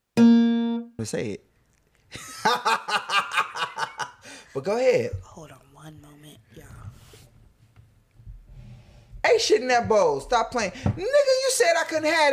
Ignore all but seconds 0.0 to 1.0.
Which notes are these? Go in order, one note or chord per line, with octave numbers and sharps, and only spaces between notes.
A#3